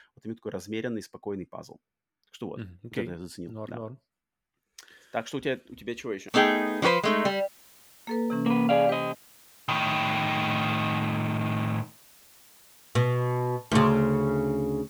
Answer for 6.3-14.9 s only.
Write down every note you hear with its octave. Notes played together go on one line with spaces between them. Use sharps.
A3 B3 D#4 G#4 G5
F3 D#4 F#4 B4 C5
G#3 A3 D#4
G3
A#3 A4 B4
C3 E3 C#4
A#3 B4
G#4 D5 F5
G4 C5 D#5
A2 D#3
B2
D2 C#3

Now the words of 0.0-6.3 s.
вот именно такой размеренный, спокойный пазл. Что вот, mm-hmm. okay. это я заценил. Норм, да. норм. Так что у тебя, у тебя чего еще?